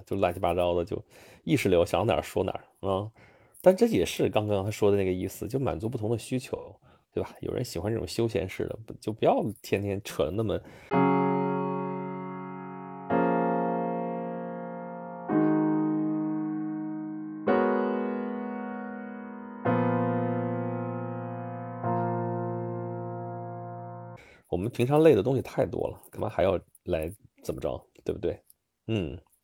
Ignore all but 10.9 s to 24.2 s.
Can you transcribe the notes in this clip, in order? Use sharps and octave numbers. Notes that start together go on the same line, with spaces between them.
C#3 F#3 C#4 G#4
F3 A#3 C#4 G#4
D#3 G#3 D#4 F#4
G#3 B3 F#4 A#4 C#5
A#2 F3 B3
A#2 F3 A#3 F4